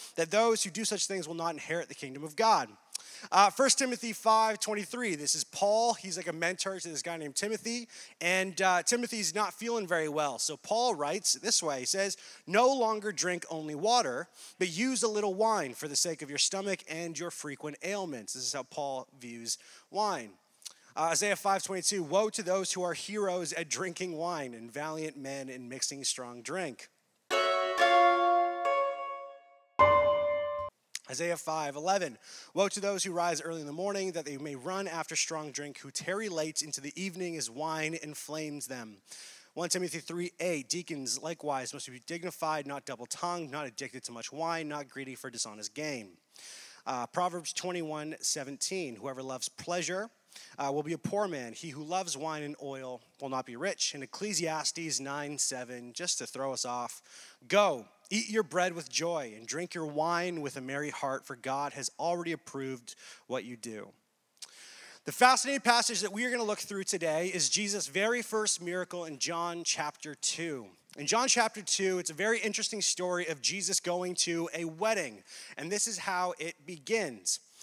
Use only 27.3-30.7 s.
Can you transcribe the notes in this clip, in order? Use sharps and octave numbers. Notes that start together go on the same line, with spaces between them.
F#4 C#5 E5
F4 C#5 F5
C#5
D5 C6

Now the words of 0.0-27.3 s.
that those who do such things will not inherit the kingdom of God. Uh, 1 Timothy 5 23. This is Paul. He's like a mentor to this guy named Timothy. And uh, Timothy's not feeling very well. So Paul writes this way He says, No longer drink only water, but use a little wine for the sake of your stomach and your frequent ailments. This is how Paul views wine. Uh, Isaiah 5:22 Woe to those who are heroes at drinking wine and valiant men in mixing strong drink.